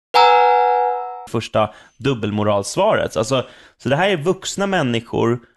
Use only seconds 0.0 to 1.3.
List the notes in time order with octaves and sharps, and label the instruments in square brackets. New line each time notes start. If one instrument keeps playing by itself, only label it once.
[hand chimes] B4 F#5 G#5 A#5 E6